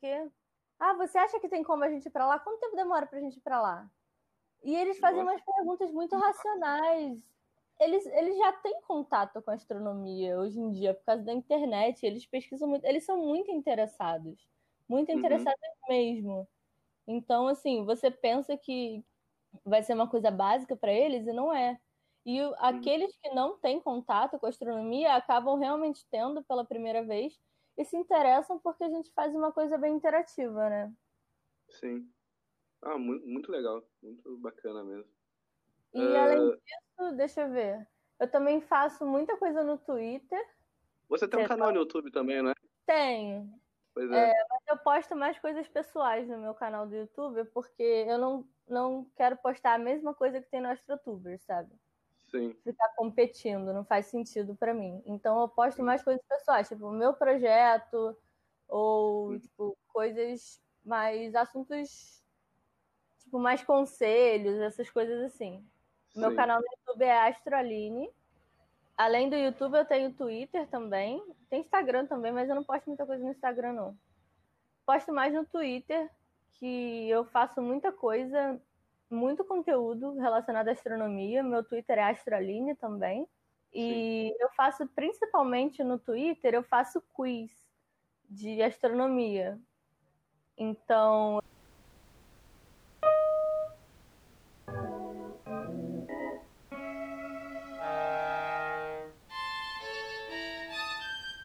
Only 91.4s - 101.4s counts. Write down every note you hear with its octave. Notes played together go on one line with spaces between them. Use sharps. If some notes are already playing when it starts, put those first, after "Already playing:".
D#5
G2 A#2 G4 B4 D5 G#5
G#3 E4 F#4 B4
C#3 A3 C5 D#5 G5 D#6
C3 F3 B3 C#4 E4
C4 D4 E4 G#4 A#5 B5
C#4 E5
D#3 G#5
A5 C6
A4 C#5
E4 A#5
A5 D#6
G6